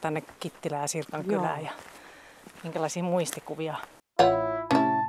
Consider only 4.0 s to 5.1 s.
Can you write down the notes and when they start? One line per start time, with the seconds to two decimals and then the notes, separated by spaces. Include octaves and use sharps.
4.19 A1 E4 F4 C#5 F#5 G5
4.71 A2 C3 C#4 E4 A5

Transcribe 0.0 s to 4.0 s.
tänne Kittilään ja Sirkan kylään ja minkälaisia muistikuvia?